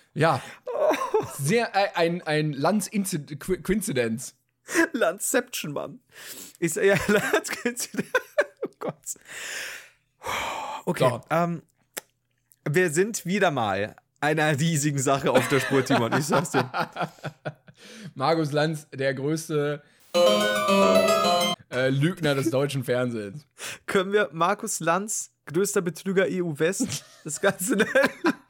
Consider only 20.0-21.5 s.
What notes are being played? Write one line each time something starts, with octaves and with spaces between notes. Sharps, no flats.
F3
G#3
F#5
D6
G3
F#2
E5
G#4
F3
C6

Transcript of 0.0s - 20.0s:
Ja. Sehr, äh, ein, ein Lanz-Coincidence. Lanzception, Mann. Ich sag ja, Lanz. Oh Gott. Okay. So. Ähm, wir sind wieder mal einer riesigen Sache auf der Spur, Timon. Ich sag's dir. Markus Lanz, der größte